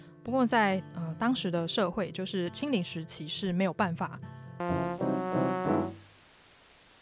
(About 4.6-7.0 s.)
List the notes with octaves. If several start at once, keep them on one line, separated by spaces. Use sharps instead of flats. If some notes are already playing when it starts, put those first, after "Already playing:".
Already playing: F3
F#1 F#2 C#3 E3
C3 E3 F#3 G3 C4 D#4
C3 E3 G3 C4 D#4
G2 D#3 G#3 B3 E4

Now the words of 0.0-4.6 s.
不过在呃当时的社会，就是清领时期是没有办法，